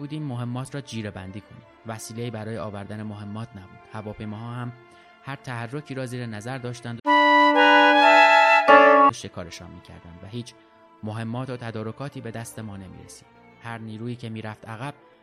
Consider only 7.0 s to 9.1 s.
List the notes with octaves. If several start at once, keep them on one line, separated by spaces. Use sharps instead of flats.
D4 B5
B4 G#5 A#5
E5 A5 F6
C#4 D4 A4 D5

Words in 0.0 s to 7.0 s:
بودیم مهمات را جیره بندی کنیم. وسیله برای آوردن مهمات نبود. هواپیماها هم هر تحرکی را زیر نظر داشتند